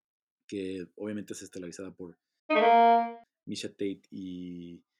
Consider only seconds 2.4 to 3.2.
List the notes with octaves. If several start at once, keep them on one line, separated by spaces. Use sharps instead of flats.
D#4
A3
A#3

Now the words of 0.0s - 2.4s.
que obviamente es estelarizada por